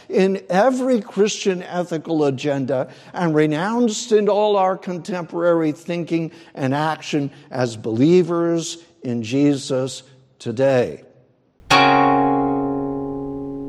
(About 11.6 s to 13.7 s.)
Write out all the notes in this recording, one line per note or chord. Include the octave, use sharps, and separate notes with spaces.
C#3 C4 C#4 F#4 G#4 A#4